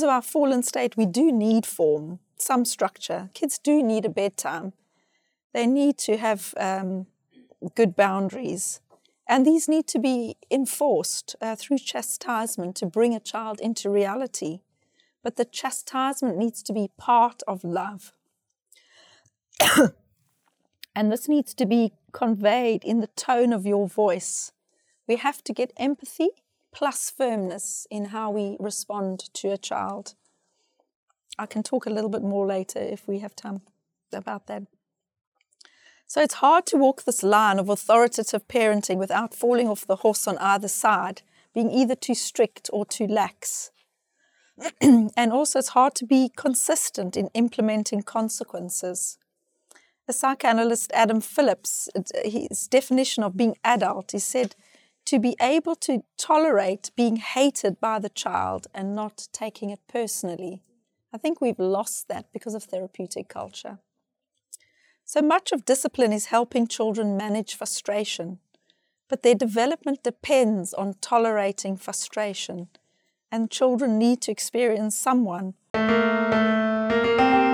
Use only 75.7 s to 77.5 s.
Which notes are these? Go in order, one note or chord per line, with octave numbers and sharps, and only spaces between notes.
A3
A#3
A3
A#3
A#3
C4
G4